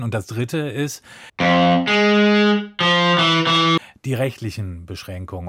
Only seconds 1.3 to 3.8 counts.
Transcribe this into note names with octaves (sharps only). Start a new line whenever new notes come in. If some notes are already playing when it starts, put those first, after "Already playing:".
F2
G#3
F3
E3
E3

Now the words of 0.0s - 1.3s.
Und das Dritte ist,